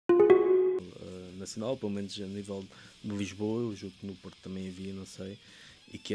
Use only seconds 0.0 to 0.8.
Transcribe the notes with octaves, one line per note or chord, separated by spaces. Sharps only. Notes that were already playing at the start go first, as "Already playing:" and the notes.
F4
G#4
F#4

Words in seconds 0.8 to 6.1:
uh, nacional, pelo menos a nível de Lisboa, eu julgo que no Porto também havia, não sei, e que